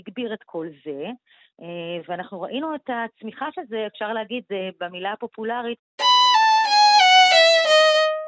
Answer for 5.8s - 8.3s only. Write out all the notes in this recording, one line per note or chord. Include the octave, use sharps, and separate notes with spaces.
B5
A5
G#5
F#5
E5
D#5